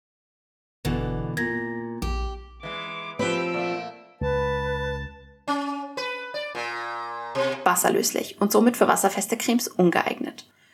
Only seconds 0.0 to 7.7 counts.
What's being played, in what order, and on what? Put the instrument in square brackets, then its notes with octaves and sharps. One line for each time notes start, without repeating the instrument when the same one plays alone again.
[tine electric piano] G1 [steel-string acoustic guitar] B2 D3 E3
[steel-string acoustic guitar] A#2 [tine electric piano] G#6 A#6
[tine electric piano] A#1 [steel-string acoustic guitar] G4
[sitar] E3 G#3 [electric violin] D6
[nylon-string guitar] F3 C4 [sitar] G4 B4 [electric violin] E6 D7
[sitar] A#2 A3
[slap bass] C#2 [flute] B4 [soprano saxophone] A5
[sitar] C#4
B4
D5
A#2
B2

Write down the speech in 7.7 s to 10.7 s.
wasserlöslich und somit für wasserfeste Cremes ungeeignet.